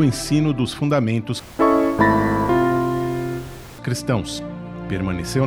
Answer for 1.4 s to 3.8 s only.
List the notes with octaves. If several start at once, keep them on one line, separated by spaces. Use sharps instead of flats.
C#4 E4 A4 D#5 C#6
G#1 A3 E4 B5 A6 A#6
C3 F4